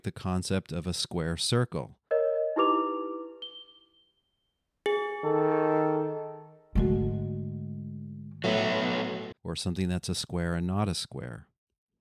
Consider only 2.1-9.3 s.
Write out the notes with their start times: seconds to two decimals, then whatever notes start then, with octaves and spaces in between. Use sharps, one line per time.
2.11 A#4 C#5 D#5
2.56 D#4 E4 G4 B4 D6 F7
3.42 G7
4.86 G#4
5.24 D#3 A4
6.75 G#2 D3 G#3 A3 F#4
8.44 A2 F#3 B3 E5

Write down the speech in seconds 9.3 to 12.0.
or something that's a square and not a square.